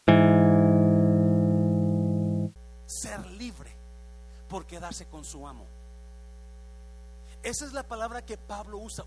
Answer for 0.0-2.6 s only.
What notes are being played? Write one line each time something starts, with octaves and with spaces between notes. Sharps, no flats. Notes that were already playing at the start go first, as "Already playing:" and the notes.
G#2 E3